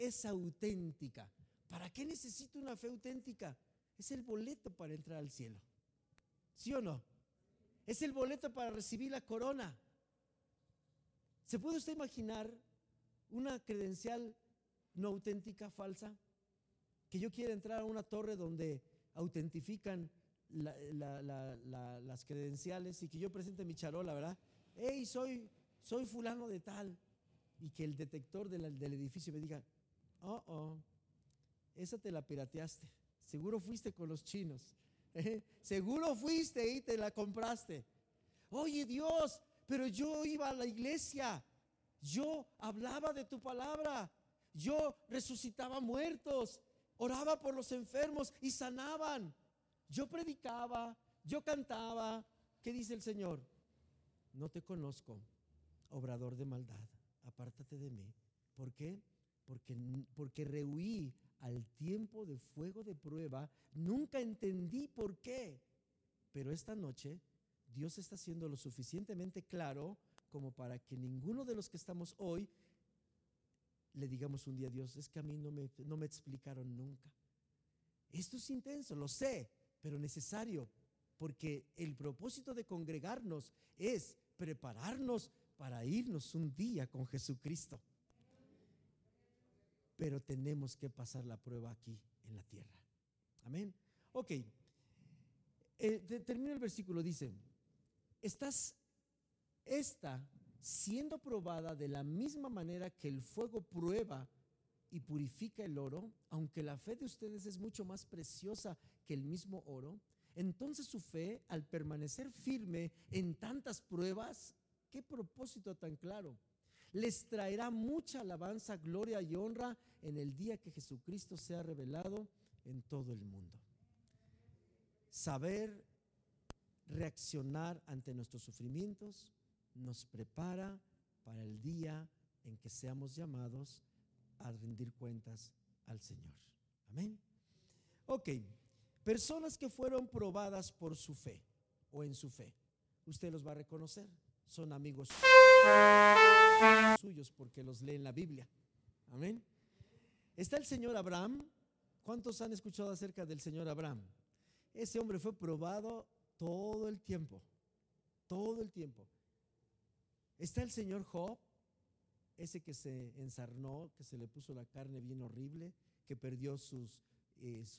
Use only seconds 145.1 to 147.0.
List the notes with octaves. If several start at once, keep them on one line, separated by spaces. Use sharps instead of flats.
C5
G#3
A4
A3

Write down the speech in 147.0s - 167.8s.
suyos porque los lee en la Biblia. Amén. Está el Señor Abraham. ¿Cuántos han escuchado acerca del Señor Abraham? Ese hombre fue probado todo el tiempo, todo el tiempo. Está el Señor Job, ese que se ensarnó, que se le puso la carne bien horrible, que perdió sus, eh,